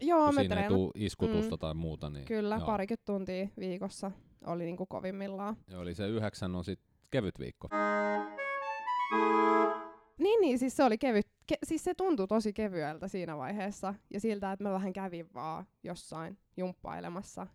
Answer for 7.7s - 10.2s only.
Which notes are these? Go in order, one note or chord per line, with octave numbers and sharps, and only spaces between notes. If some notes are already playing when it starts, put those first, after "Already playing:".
Already playing: G#3 D#4 G#4
C#5
A5
B5
C#6
A3 E4 G#4 D#6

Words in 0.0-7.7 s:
Joo, kun me siinä ei treenat... tule iskutusta Mm. tai muuta. Niin, Kyllä, joo. parikymmentä tuntia viikossa oli niinku kovimmillaan. Joo, eli se yhdeksän on sitten kevyt viikko.